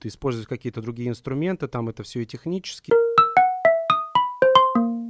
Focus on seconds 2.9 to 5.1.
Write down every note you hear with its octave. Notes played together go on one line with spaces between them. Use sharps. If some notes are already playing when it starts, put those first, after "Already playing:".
A#4
E6
F#5
E5
D#6
B5
C5
C6
A#3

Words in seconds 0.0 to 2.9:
использовать какие-то другие инструменты, там это все и технически,